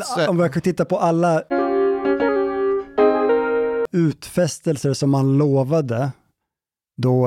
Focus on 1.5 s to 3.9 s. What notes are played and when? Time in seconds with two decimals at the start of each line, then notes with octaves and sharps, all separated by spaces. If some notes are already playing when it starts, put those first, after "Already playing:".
Already playing: C#4 F4
1.58 G4
2.05 C#4
2.20 C#4 A#4
2.29 G#4
2.36 G4
2.98 C4 D#4 G#4
3.14 G#4
3.29 A#4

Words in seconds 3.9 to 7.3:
utfästelser som man lovade, då